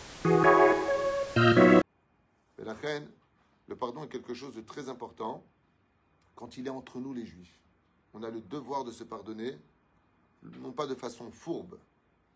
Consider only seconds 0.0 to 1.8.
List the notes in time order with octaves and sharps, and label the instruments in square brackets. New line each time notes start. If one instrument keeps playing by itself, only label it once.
[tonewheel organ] E3 F#4 G#4
E4 F#4 G#4 C#5
C#5
A#2 F4 D#5 E6 F6 G6
F#3 B3 D#4 F4 C#5 E5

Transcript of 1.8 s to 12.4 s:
Mais la haine, le pardon est quelque chose de très important quand il est entre nous, les juifs. On a le devoir de se pardonner non pas de façon fourbe.